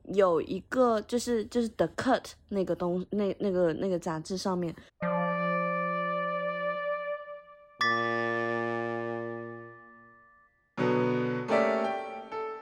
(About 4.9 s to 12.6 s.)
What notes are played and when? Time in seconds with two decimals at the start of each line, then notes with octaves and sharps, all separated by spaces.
5.02 F3 D5
7.81 A#2 D6 A6 B6
10.78 B2 D3 F#3 B3
11.48 A3 A#3 C#4 G4 D5 E5
11.84 G5
12.32 A4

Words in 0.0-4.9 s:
有一个就是就是 The Cut 那个东那那个那个杂志上面，